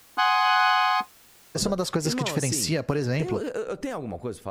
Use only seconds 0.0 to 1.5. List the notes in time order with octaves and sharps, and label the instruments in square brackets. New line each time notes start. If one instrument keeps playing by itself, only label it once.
[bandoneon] F#5 G#5 C6 D#6 F#6